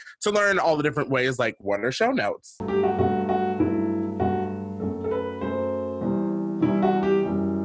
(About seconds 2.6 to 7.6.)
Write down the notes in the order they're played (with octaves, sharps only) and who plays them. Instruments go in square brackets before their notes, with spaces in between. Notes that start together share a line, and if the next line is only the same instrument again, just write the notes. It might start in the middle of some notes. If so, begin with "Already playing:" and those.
Already playing: [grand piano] G2 F#3 A3
G4
F#4
G2 F#3 A3 F#4
F#4
G2 F#3 A3 E4
G2 F#3 A3 F#4
F#2 F#3 A3 A4
A4
B4
F#2 F#3 A3 C5
E2 C3 E3 G3
E2 C3 E3 G3 E4
F#4
G4
F#2 E3 G3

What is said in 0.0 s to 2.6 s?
to learn all the different ways. Like what are show notes?